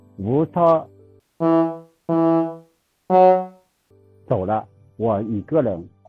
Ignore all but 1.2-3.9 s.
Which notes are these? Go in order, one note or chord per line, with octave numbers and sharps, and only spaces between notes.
E3
E3
F#3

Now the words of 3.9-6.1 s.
走了，我一个人